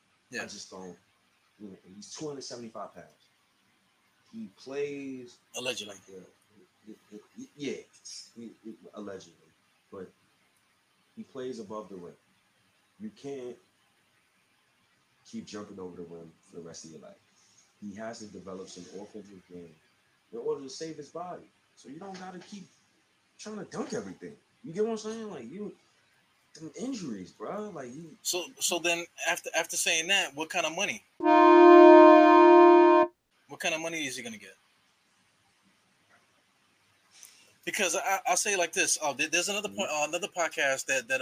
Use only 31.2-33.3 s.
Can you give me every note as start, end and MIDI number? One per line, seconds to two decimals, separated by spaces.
31.21 33.02 63
31.21 33.02 65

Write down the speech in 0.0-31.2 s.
I just don't. You know, he's 275 pounds. He plays Allegedly. yeah, allegedly, but he plays above the rim. You can't keep jumping over the rim for the rest of your life. He has to develop some offensive game in order to save his body. So you don't got to keep trying to dunk everything. You get what I'm saying? Like you, them injuries, bro. Like you, So so then after after saying that, what kind of money?